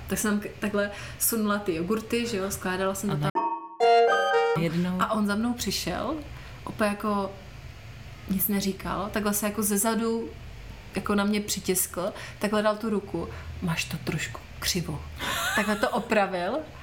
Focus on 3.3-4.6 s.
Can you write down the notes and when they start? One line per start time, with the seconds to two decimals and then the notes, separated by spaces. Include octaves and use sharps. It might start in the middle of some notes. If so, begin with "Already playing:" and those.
3.35 E4 A#5 C#6
3.80 A#4 F5 F#5
4.07 C#5 D5 G5 D#6 G6
4.33 A#4